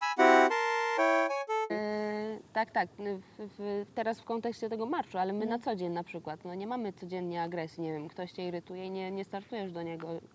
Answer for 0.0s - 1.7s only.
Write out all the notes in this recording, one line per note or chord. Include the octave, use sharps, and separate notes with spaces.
G#5 B5 E6
C4 E4 F#4 G4 F#5
A#4 A5 C6
E4 C#5 G5
C#5 G#5
A4